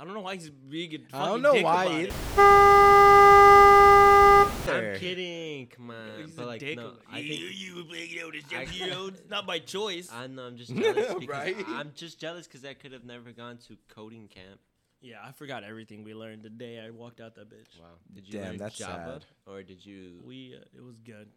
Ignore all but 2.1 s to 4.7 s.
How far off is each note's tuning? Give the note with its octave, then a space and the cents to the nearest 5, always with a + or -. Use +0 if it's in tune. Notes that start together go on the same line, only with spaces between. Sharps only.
G4 +45